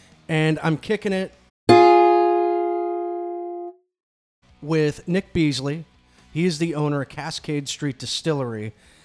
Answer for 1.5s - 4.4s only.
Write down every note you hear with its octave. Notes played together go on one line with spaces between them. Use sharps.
F4 G#4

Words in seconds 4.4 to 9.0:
with Nick Beasley, he is the owner of Cascade Street Distillery.